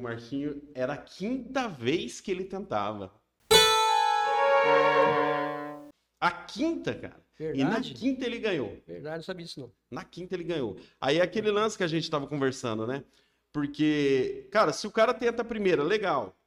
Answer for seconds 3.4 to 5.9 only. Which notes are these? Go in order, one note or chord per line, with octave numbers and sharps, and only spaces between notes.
A4 B4
G#5
A#4 C#5
D3